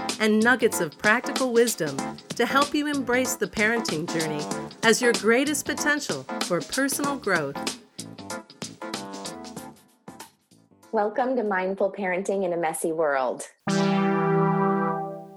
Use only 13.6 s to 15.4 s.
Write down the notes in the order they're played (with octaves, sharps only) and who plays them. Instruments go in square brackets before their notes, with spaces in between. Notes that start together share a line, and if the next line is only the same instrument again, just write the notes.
[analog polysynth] E3 G3 G4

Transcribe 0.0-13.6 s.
and nuggets of practical wisdom to help you embrace the parenting journey as your greatest potential for personal growth Welcome to Mindful Parenting in a Messy World.